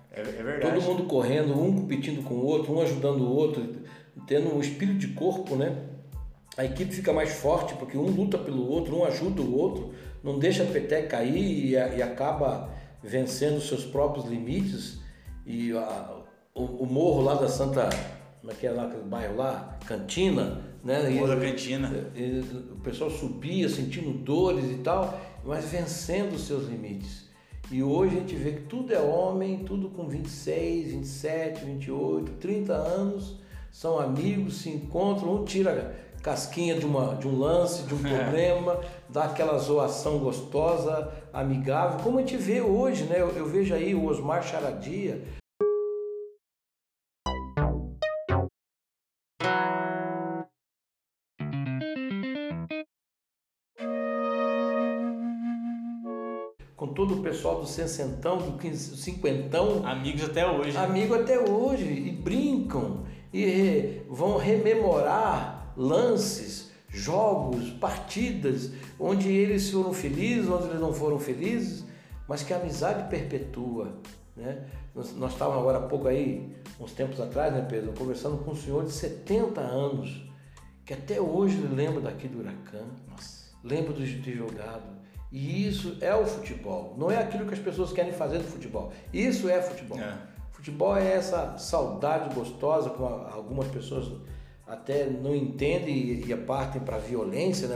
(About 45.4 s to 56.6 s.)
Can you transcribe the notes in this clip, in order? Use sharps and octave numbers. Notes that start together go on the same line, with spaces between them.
G#4
C2 B5
B1 D3
D#5
F#2 C3 F#4
E3 F#3
D2
C#3
C3
D#4
C4
G3
C4
D4
E2
D#4
A#3 A#4 C#5 D#5
F4 A4 C#5